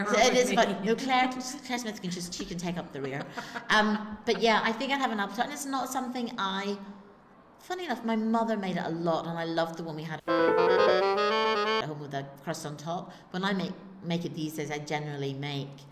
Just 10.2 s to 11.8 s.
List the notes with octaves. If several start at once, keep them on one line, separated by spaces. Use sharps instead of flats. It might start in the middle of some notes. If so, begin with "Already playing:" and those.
E3 C5
B4
A4
F3 A#4
F#3 B4
G#3 C5
F#3 D5
G3
G#3
A3
A3
G#3
A3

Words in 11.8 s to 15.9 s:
at home with the crust on top. When I make make it these days, I generally make